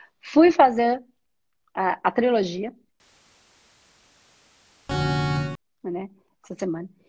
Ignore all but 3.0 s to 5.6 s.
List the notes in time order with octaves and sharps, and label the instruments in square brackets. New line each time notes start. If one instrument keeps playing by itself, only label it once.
[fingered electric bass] F1 A#2 D3 [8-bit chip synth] C#4 F#4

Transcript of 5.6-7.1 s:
né, essa semana.